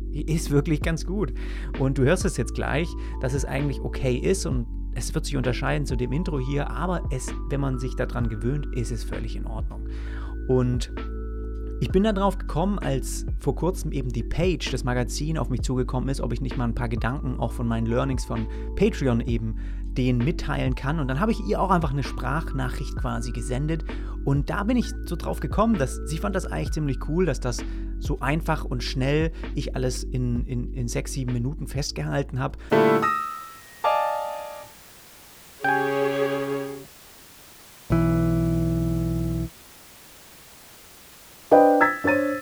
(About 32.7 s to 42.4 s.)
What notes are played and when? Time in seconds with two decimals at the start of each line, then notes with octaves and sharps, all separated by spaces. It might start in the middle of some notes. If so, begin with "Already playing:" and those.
32.71 A#2 D3 G3 A3 E4 F4
33.02 D#6 E6 A#6
33.84 D5 D#5 F5 G#5 A5 D6
35.64 C#3 G4 G#4 C#5 G5 G#5
37.90 B1 E3
41.51 D4 B4 C5 D#5 G5
41.81 E6 G#6 A6 B6
42.04 D4 C5 C#5 A6 D#7